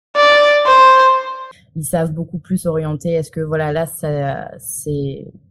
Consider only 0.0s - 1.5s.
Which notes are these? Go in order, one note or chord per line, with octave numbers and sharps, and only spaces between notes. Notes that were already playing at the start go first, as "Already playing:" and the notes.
D5
C5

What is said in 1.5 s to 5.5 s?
Ils savent beaucoup plus orienter. Est-ce que voilà là, ça, c'est